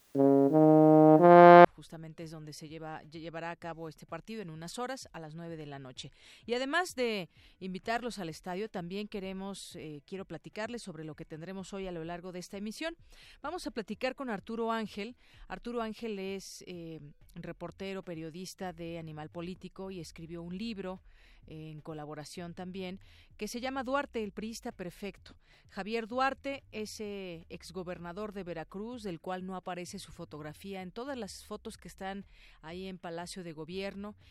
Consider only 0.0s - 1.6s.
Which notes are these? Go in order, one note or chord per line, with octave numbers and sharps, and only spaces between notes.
C#3
D#3
F3